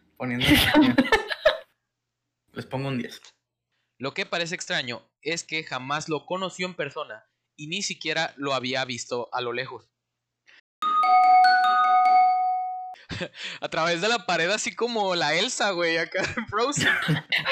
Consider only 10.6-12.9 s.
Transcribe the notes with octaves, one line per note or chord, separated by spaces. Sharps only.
D#6
F#5
F#5
F#6
D#6
F#5
F#5